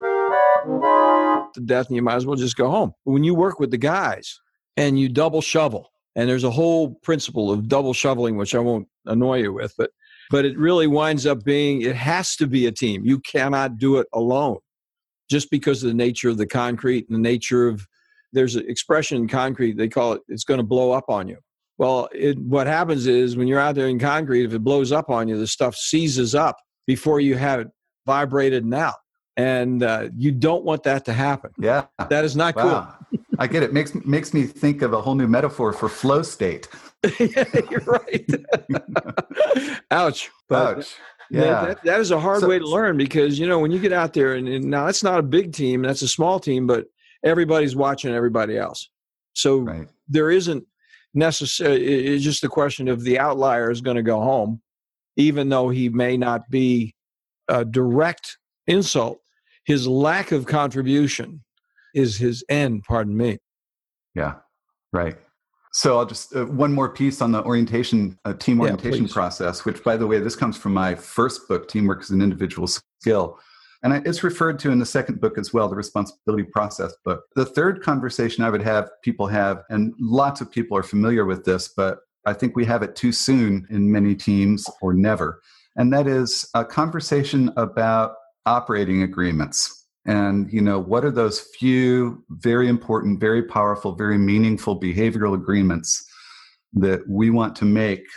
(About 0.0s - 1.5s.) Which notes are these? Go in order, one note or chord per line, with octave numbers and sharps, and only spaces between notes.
G4 A#4 F5
C#5 D5 F#5 B5
C3 D#3
C#4 D#4 F4 G#4 B5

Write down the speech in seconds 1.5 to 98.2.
to death and you might as well just go home. But when you work with the guys and you double shovel, and there's a whole principle of double shoveling, which I won't annoy you with, but but it really winds up being it has to be a team. You cannot do it alone, just because of the nature of the concrete and the nature of there's an expression in concrete they call it it's going to blow up on you. Well, it, what happens is when you're out there in concrete, if it blows up on you, the stuff seizes up before you have it vibrated and out and uh, you don't want that to happen. Yeah, that is not wow. cool. I get it. Makes makes me think of a whole new metaphor for flow state. yeah, you're right. Ouch. But Ouch. Yeah, that, that, that is a hard so, way to learn because you know when you get out there and, and, now that's not a big team, that's a small team, but everybody's watching everybody else. So right. there isn't necessary. It's just a question of the outlier is going to go home, even though he may not be a direct insult his lack of contribution is his end, pardon me. Yeah, right. So I'll just uh, one more piece on the orientation uh, team orientation yeah, process, which by the way, this comes from my first book, Teamwork is an Individual Skill. And it's referred to in the second book as well, the responsibility process book. The third conversation I would have people have, and lots of people are familiar with this, but I think we have it too soon in many teams or never. And that is a conversation about operating agreements. And you know what are those few very important very powerful very meaningful behavioral agreements that we want to make